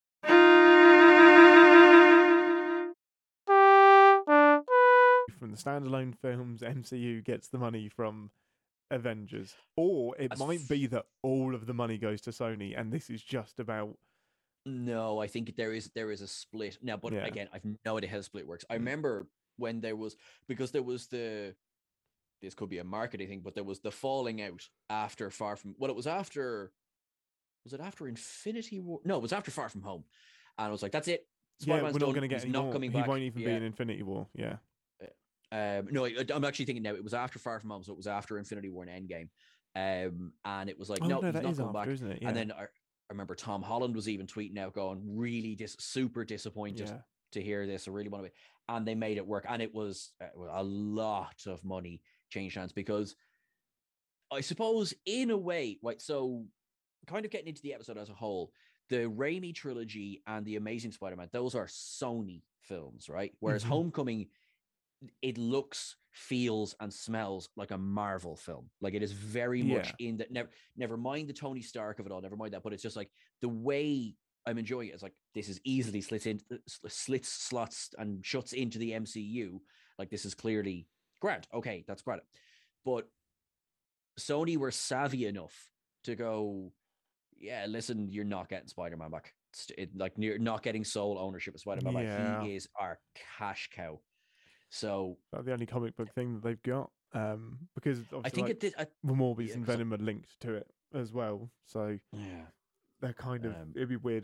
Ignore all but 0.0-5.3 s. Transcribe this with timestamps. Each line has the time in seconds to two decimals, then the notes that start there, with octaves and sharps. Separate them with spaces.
0.24 D#4 F4
3.50 G4
4.28 D4
4.70 B4